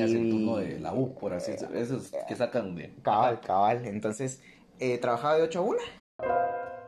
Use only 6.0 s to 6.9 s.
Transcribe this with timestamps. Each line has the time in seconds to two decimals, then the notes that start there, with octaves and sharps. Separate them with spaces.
6.19 D#5
6.23 C5
6.26 B4
6.29 F5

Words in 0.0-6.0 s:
El turno de la U, por así decirlo. Esos que sacan de. Cabal, cabal, entonces, eh, trabajaba de 8 a 1,